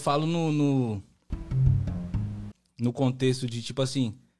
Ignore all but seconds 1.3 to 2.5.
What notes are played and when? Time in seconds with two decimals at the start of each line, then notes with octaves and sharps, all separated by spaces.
1.32 E4
1.51 C3
1.66 G2
1.87 F2
2.14 G#2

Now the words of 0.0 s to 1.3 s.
falo no, no,